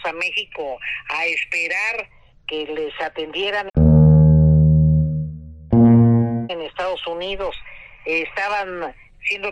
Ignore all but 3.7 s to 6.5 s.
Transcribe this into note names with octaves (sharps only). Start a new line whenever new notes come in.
D#2
A#2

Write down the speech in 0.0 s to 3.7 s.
a México a esperar que les atendieran